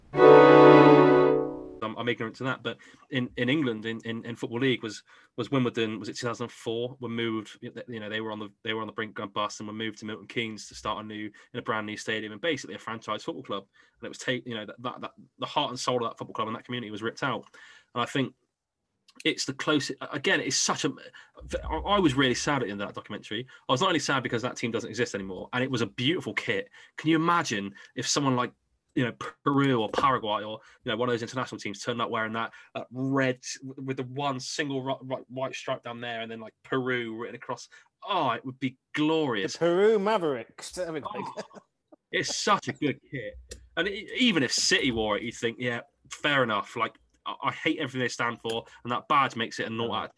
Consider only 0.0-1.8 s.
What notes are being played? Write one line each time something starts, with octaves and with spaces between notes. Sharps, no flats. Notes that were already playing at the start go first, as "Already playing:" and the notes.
D3 C#4 D#4 F#4 A4 B4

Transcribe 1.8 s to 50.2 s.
I'm, I'm ignorant to that, but in, in England, in, in, in football league, was was Wimbledon. Was it 2004? Were moved. You know, they were on the they were on the brink of bust and were moved to Milton Keynes to start a new in a brand new stadium and basically a franchise football club. And it was take you know that, that, that the heart and soul of that football club and that community was ripped out. And I think it's the closest again it's such a i was really sad at the end of that documentary i was not only sad because that team doesn't exist anymore and it was a beautiful kit can you imagine if someone like you know Peru or Paraguay or you know one of those international teams turned up wearing that uh, red with the one single white stripe down there and then like Peru written across. Oh, it would be glorious. The Peru Mavericks. Oh, it's such a good kit, and it, even if City wore it, you'd think, yeah, fair enough. Like I, hate everything they stand for, and that badge makes it a naught out of